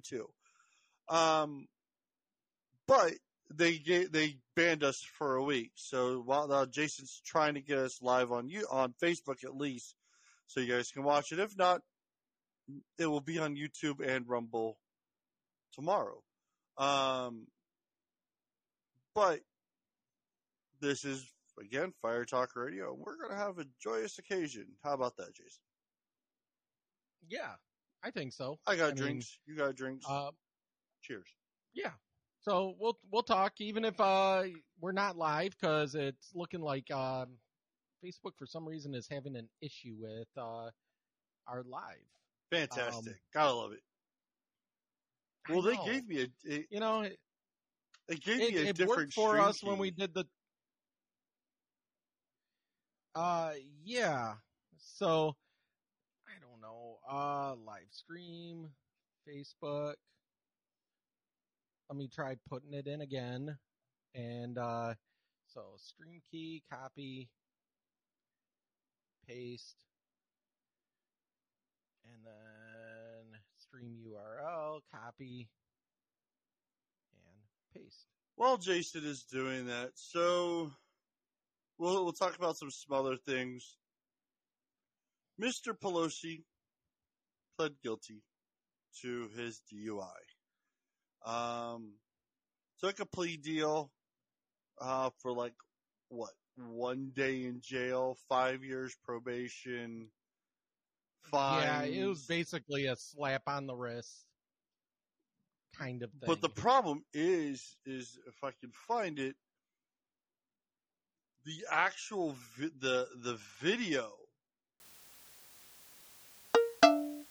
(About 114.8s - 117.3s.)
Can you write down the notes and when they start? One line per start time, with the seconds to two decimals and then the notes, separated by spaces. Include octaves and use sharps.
116.55 A#4
116.83 D4 E5 F5